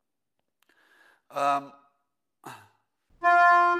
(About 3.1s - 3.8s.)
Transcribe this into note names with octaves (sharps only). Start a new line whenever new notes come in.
F4